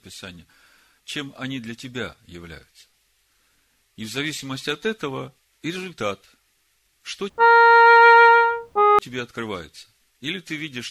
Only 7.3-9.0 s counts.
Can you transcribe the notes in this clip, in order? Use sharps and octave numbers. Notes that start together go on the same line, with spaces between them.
A#4
G#4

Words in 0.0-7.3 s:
Писание, чем они для тебя являются. И в зависимости от этого и результат, что